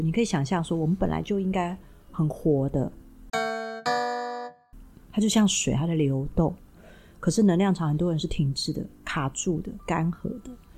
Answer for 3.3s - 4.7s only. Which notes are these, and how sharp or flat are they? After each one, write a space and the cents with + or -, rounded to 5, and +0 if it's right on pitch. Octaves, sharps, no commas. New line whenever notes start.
A3 +35 F#5 +10
B3 -30 D4 +0